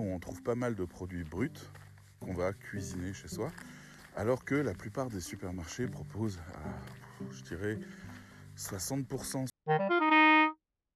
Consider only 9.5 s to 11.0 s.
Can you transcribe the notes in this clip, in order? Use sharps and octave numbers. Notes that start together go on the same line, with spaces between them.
D#3
G3
F4
D#4
D#4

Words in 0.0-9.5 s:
où on trouve pas mal de produits bruts qu'on va cuisiner chez soi, alors que la plupart des supermarchés proposent, je dirais, 60%,